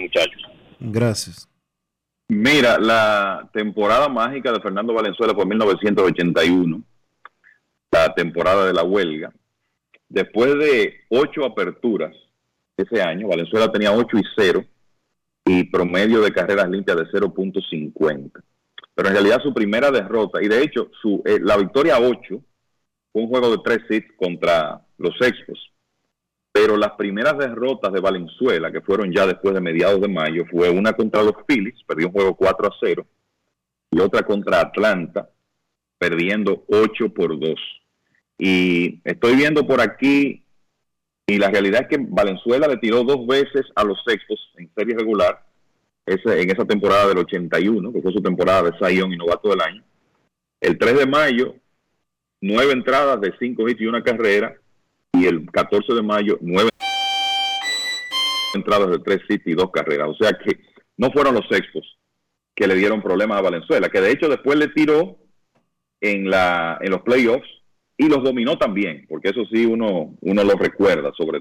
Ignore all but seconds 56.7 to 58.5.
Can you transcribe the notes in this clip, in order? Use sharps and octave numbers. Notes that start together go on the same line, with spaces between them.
G5
B6
C6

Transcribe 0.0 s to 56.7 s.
muchachos. Gracias. Mira, la temporada mágica de Fernando Valenzuela fue en 1981, la temporada de la huelga. Después de ocho aperturas ese año, Valenzuela tenía 8 y 0 y promedio de carreras limpias de 0.50. Pero en realidad su primera derrota, y de hecho su, eh, la victoria 8 un juego de tres hits contra los Expos. Pero las primeras derrotas de Valenzuela, que fueron ya después de mediados de mayo, fue una contra los Phillies, perdió un juego 4 a 0, y otra contra Atlanta, perdiendo 8 por 2. Y estoy viendo por aquí, y la realidad es que Valenzuela le tiró dos veces a los Expos en serie regular, en esa temporada del 81, que fue su temporada de Zion y novato del año. El 3 de mayo, nueve entradas de cinco hits y una carrera, y el 14 de mayo, nueve